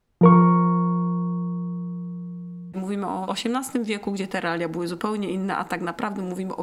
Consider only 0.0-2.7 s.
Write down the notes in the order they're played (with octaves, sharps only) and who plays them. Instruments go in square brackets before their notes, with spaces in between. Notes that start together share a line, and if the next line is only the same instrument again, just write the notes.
[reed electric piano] F3 A#4 C#6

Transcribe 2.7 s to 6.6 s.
Mówimy o XVIII wieku, gdzie te realia były zupełnie inne, a tak naprawdę mówimy o